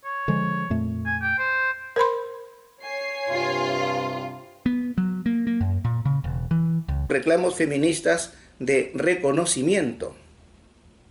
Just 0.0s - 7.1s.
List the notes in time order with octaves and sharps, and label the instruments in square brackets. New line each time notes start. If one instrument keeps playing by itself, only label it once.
[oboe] C#5
[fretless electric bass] D3 F3 G#3
F2 A#2 A3
[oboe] G#5
G5
C5
[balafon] A#4 C5 B5 C6
[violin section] C#5 G#5 C7
[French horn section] G2 C3 [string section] F4
[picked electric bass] B3
F#3
A#3
A#3
F#2
A#2
C#3
E1
E3
C#2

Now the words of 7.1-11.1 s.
reclamos feministas de reconocimiento.